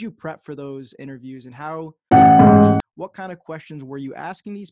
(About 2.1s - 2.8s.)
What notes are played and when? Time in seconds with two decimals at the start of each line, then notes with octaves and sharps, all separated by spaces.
2.11 A1 F#5
2.39 G#2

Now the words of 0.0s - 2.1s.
you prep for those interviews and how,